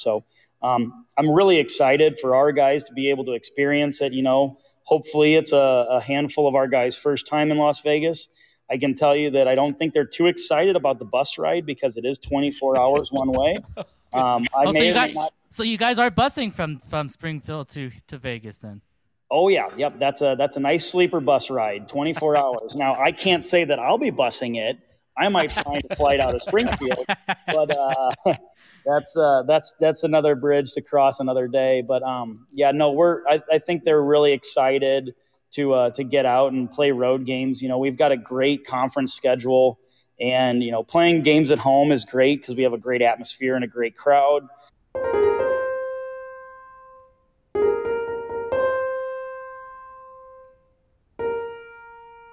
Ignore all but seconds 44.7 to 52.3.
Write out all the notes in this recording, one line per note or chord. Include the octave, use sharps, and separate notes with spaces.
C5
A#4
G#4
A#4
C5
G#4
A#4
A#4
A#4
A#4
C5
A#4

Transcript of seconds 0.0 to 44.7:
So um, I'm really excited for our guys to be able to experience it. You know, hopefully it's a, a, handful of our guys' first time in Las Vegas. I can tell you that I don't think they're too excited about the bus ride because it is 24 hours one way. Um, oh, so, you guys, not- so you guys are busing from from Springfield to to Vegas then? Oh yeah, yep. That's a that's a nice sleeper bus ride, 24 hours. Now I can't say that I'll be busing it. I might find a flight out of Springfield, but uh, that's uh, that's that's another bridge to cross another day. But um, yeah, no, we're I, I think they're really excited to uh, to get out and play road games. You know, we've got a great conference schedule, and you know, playing games at home is great because we have a great atmosphere and a great crowd.